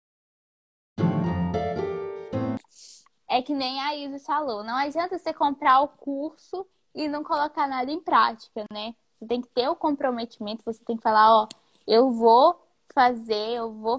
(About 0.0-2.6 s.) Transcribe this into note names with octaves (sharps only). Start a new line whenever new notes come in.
A2 D3 D#3 F3 G3 A3
F2 F3 A#5
A4 D5 E5 F5
G4 A4 A#4
A2 A3 B3 C4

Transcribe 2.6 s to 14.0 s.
é que nem a Isis falou, não adianta você comprar o curso e não colocar nada em prática, né? Você tem que ter o comprometimento, você tem que falar, ó, eu vou fazer, eu vou